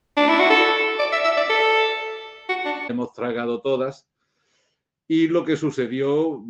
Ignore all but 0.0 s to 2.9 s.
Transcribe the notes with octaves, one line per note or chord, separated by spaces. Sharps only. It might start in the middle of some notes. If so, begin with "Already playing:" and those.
D4
E4
F#4
A4
D5
E5
E5
D5
A4
F#4
D4